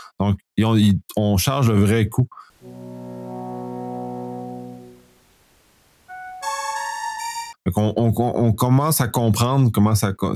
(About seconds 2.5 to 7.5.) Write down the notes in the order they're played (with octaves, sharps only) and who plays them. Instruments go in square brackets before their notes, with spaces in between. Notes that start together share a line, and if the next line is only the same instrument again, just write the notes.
[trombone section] B2 F#3
[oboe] F#5
[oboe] C#5 [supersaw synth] A5 C#6
[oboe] A5 [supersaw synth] A#5
[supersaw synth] A#5 D7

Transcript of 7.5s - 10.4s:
On, on, commence à comprendre comment ça,